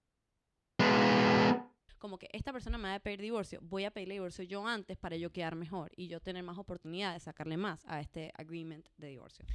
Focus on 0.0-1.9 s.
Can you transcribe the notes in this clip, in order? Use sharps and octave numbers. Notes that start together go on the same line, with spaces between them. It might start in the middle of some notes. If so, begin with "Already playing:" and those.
G#3 B3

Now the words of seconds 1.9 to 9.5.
Como que esta persona me va a pedir divorcio. Voy a pedirle divorcio yo antes para yo quedar mejor y yo tener más oportunidad de sacarle más a este agreement de divorcio.